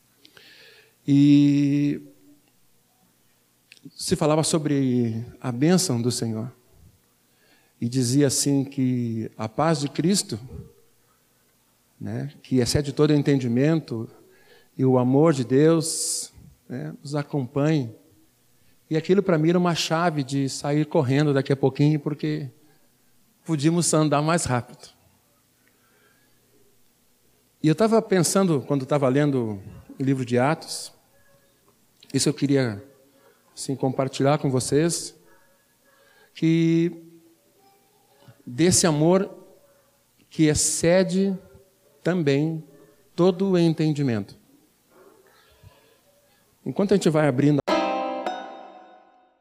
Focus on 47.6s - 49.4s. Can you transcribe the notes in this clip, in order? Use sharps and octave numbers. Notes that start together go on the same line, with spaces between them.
G3 C4 D#4 E4
F#5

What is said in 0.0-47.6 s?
E se falava sobre a bênção do Senhor. E dizia assim que a paz de Cristo, né, que excede todo entendimento, e o amor de Deus né, nos acompanhe e aquilo para mim era uma chave de sair correndo daqui a pouquinho, porque podíamos andar mais rápido. E eu estava pensando, quando estava lendo o livro de Atos, isso eu queria assim, compartilhar com vocês, que desse amor que excede também todo o entendimento. Enquanto a gente vai abrindo